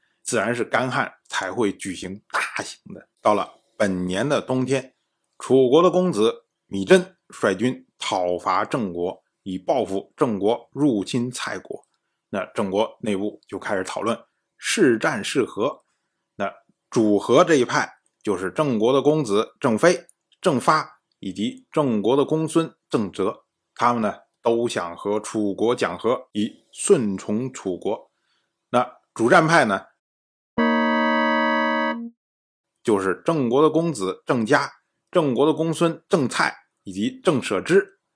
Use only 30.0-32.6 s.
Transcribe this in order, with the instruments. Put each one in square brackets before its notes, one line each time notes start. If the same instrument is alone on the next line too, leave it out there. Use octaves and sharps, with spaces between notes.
[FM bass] A#3 [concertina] D#4 C#5 B5